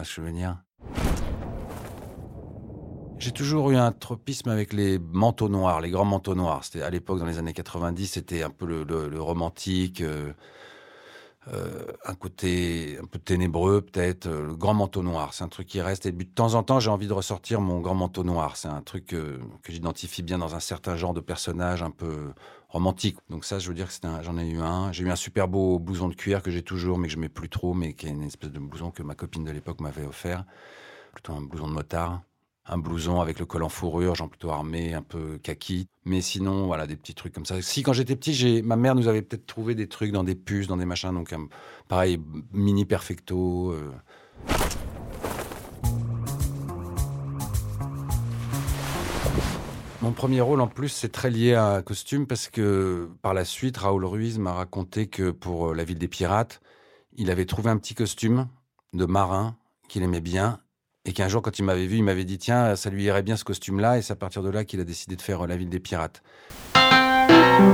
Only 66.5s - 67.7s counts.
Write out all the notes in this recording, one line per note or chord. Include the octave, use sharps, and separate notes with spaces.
C4 F5
C4 G5
B2 F#3 C4 E4
A#5
G3